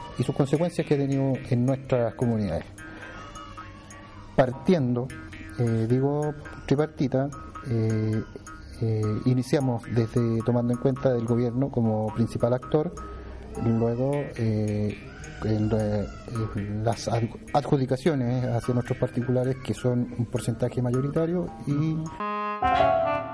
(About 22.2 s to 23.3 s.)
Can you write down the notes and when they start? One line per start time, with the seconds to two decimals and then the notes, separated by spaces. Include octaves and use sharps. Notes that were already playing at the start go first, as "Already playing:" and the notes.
Already playing: G#3
22.62 C4 F#5
22.71 F5
22.77 C#4 E5 F#5
23.05 D4